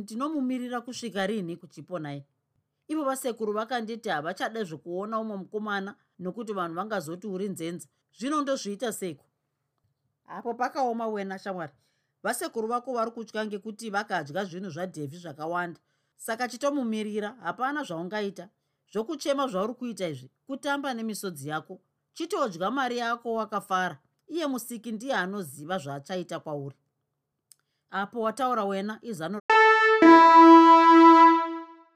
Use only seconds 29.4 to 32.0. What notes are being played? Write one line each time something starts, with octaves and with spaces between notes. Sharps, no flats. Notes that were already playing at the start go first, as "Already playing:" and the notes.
A4
E4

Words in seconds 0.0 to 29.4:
ndinomumirira kusvika rini kuchiponai ivo vasekuru vakanditi havachade zvekuona umwe mukomana nokuti vanhu vangazoti uri nzenza. Zvino ndozviita seiko? Apo pakaoma wena shamwari vasekuru vako vari kutya ngekuti vakadya zvinhu zvadhevhi zvakawanda. Saka chitomumirira hapana zvaungaita. Zvokuchema zvauri kuita izvi kutamba nemisodzi yako. Chitodya mari yako wakafara. Iye musiki ndiye anoziva zvaachaita kwauri. Apo wataura wena izano